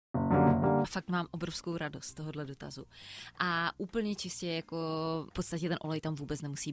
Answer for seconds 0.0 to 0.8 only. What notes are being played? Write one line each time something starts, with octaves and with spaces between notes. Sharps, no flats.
F#1
F#2 D3 G3 A#3
F#1
D3 G3 A#3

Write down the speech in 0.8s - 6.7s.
fakt mám obrovskou radost z tohohle dotazu. A úplně čistě jako v podstatě ten olej tam vůbec nemusí